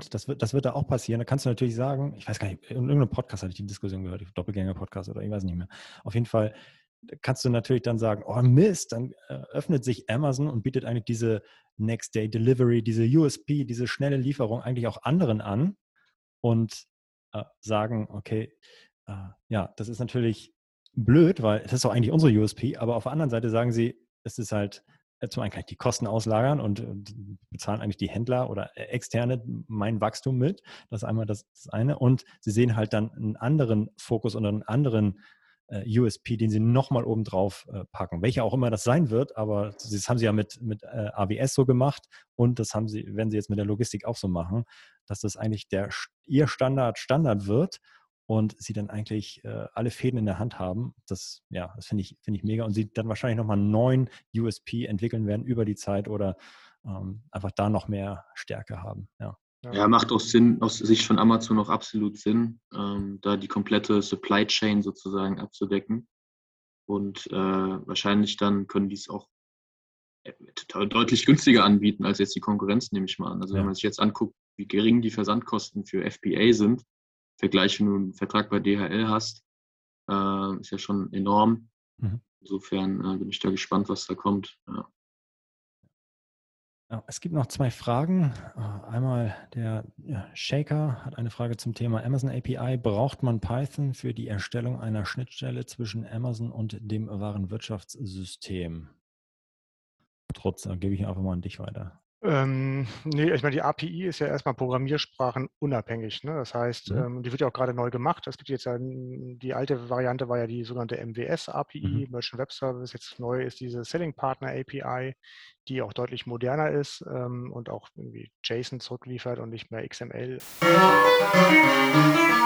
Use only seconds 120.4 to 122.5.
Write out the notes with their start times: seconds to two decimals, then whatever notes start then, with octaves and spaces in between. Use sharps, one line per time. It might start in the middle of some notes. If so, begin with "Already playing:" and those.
120.62 E3
120.74 F#3
120.87 G2
121.04 B4
121.20 G3
121.33 F3
121.49 D#4
121.63 C3
121.93 D3
122.14 E4
122.29 A#3